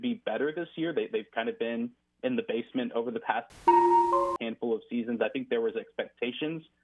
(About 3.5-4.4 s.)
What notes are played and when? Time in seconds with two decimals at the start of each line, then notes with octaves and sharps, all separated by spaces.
3.67 F4 A#5
4.12 C#5 C6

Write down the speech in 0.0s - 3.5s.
be better this year. They, they've kind of been in the basement over the past